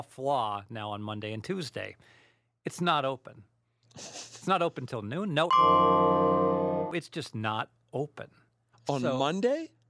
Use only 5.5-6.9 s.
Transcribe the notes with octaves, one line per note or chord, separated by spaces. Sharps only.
F#2 D#3 F3 C6 D6